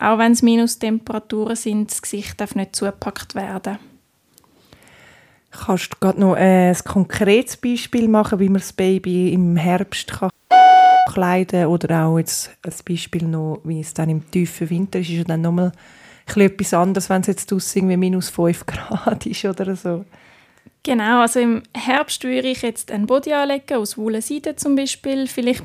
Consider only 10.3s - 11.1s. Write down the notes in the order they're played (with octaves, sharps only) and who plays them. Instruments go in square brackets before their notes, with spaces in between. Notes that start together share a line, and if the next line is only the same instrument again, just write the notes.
[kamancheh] F#5